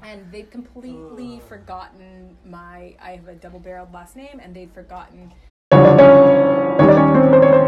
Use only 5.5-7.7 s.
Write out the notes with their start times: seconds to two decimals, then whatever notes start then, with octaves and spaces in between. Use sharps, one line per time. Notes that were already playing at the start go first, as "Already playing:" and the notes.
5.72 F#1 F2 D3 G3 C#5
5.85 D5
5.98 C#4 C#5
6.79 D#2 D#3 G3 C#4 C#5
6.88 D5
6.97 C#4 C#5
7.14 C4 C5
7.33 C5
7.42 C#5
7.53 C5